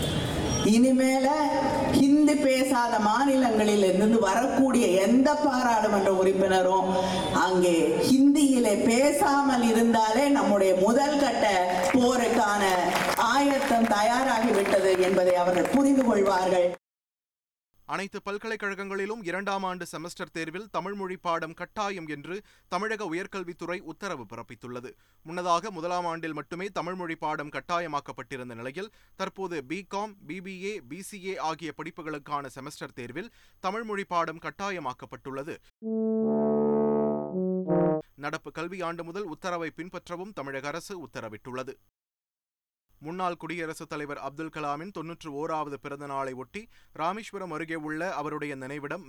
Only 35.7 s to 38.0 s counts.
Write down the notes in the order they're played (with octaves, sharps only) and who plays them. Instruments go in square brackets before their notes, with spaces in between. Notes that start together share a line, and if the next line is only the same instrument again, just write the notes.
[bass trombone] A3
[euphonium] D2
[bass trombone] F#3
[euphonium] D#3 [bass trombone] F3